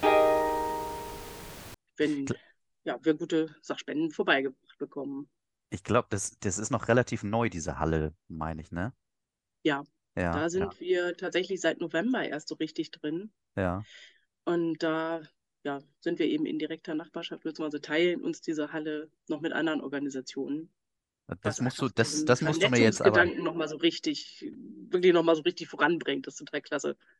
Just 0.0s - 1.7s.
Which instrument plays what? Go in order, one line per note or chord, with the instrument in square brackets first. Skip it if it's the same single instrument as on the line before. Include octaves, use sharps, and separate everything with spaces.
[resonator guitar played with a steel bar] D#4 G4 G#4 A#4 D#5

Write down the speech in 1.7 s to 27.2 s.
wenn ja, wir gute Sachspenden vorbeigebracht bekommen. Ich glaube, das, das ist noch relativ neu, diese Halle, meine ich, ne? Ja, Ja, da ja, sind wir tatsächlich seit November erst so richtig drin. ja. Und da ja, sind wir eben in direkter Nachbarschaft, beziehungsweise teilen uns diese Halle noch mit anderen Organisationen. Das musst du, das, das musst du mir jetzt aber, nochmal so richtig, wirklich nochmal so richtig voranbringt. Das ist total klasse.